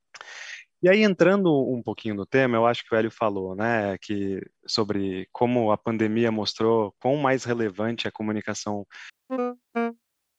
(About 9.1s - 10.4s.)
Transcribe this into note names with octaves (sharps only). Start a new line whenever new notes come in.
C4
B3
A#3